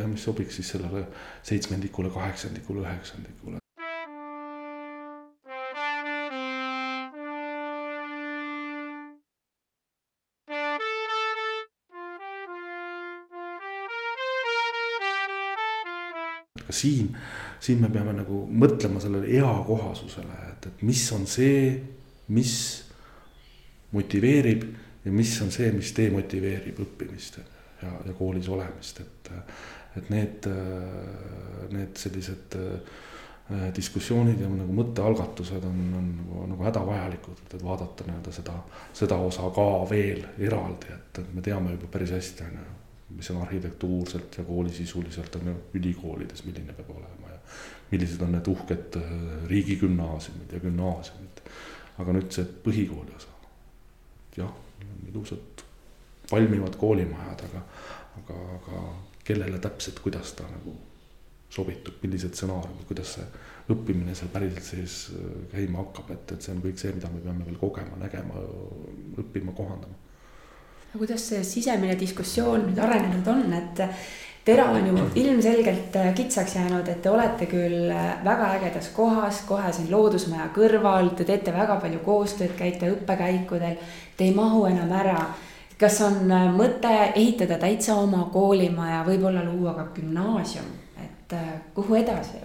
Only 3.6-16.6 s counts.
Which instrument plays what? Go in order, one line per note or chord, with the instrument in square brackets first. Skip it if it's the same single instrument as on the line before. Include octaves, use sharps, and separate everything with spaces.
[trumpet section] E4
D4
C4
D4
D4
C4
D4
D4
A4
A4
A4
F4
G4
F4
F4
G4
A#4
C5
A#4
A#4
G4
G4
A4
F4
E4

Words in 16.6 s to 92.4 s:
et ka siin. siin me peame nagu mõtlema sellele eakohasusele, et, et mis on see, mis motiveerib ja mis on see, mis demotiveerib õppimist ja, ja koolis olemist, et, et need, need sellised Äh, diskussioonid ja nagu mõttealgatused on, on nagu, nagu hädavajalikud, et, vaadata nii-öelda seda, seda osa ka veel eraldi, et, et me teame juba päris hästi, on ju. mis on arhitektuurselt ja koolisisuliselt on ju ülikoolides, milline peab olema ja millised on need uhked äh, riigigümnaasiumid ja gümnaasiumid. aga nüüd see põhikooli osa, jah, ilusad valmivad koolimajad, aga, aga, aga kellele täpselt, kuidas ta nagu sobitub, millised stsenaariumid, kuidas see õppimine seal päriselt sees äh, käima hakkab, et, et see on kõik see, mida me peame veel kogema, nägema, õppima, kohandama. kuidas see sisemine diskussioon nüüd arenenud on, et tera on ju ilmselgelt äh, kitsaks jäänud, et te olete küll äh, väga ägedas kohas, kohe siin loodusmaja kõrval, te teete väga palju koostööd, käite õppekäikudel, te ei mahu enam ära kas on mõte ehitada täitsa oma koolimaja, võib-olla luua ka gümnaasium? Et äh, kuhu edasi,